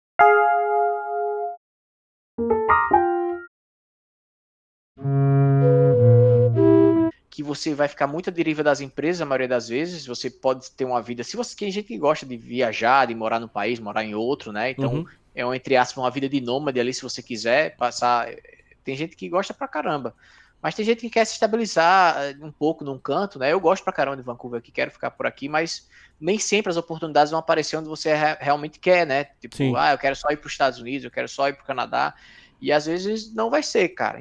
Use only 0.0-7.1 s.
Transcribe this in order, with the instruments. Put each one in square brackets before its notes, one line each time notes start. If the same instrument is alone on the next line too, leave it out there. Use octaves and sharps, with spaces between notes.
[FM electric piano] G#4 F5
[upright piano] A#3
A4
A#5 C6 D6 D#6 F6 A#6
F4 G5
[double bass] C#3
[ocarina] B4
[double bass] A#2
[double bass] E4 [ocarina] G4